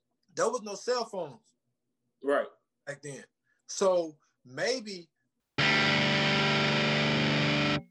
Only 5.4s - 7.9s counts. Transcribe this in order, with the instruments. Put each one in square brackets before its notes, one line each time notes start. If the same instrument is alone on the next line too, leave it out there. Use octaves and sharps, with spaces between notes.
[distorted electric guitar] D2 G3